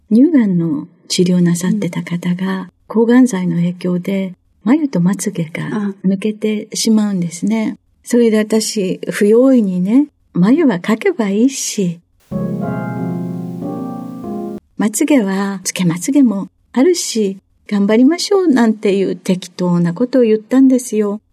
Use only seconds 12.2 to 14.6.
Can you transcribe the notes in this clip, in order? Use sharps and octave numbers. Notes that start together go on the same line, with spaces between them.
C#3 F3 G3 G#3 A#3 C#5
B2 C4 G#4 C5 E5 F5
F3 C4 F#4
A#3 D4 G4 C#5
C4
G#3 F4